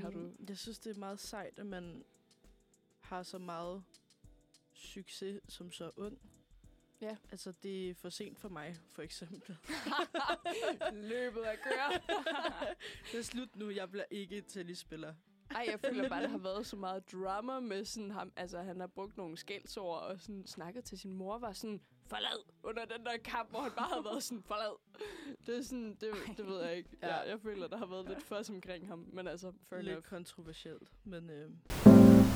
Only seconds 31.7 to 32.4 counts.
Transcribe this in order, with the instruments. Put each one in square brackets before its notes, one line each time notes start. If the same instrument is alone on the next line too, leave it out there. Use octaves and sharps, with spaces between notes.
[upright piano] A2 G3 C4